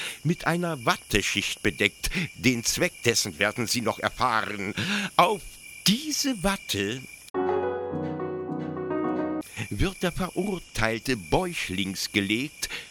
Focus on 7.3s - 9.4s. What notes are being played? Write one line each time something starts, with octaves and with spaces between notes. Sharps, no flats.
F#2 F#3 C#4 F#4
G#4
B4
F#2 D#3 B3
F#4
F#2 D#3 B3
F#4
D#4
F#2 C#3 B3 F#4
D#4